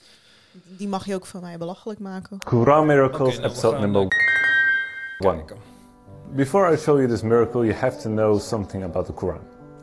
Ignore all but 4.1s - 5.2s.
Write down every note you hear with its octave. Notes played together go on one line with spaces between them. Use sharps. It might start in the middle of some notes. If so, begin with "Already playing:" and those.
A#6
C7
G6
A#6
G6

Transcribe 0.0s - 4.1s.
Die mag je ook van mij belachelijk maken. Quran Miracles, Oké, nou, episode number one.